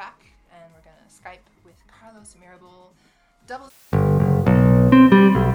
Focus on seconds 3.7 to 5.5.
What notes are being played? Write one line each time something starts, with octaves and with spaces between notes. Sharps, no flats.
G1
F#1
B1
C4
G3
B1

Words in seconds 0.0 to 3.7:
back, and we're gonna Skype with Carlos Mirabal, double